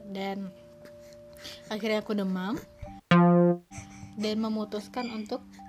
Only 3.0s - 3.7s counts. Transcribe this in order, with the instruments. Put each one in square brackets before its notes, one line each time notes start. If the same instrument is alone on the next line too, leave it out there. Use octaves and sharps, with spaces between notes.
[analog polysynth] F3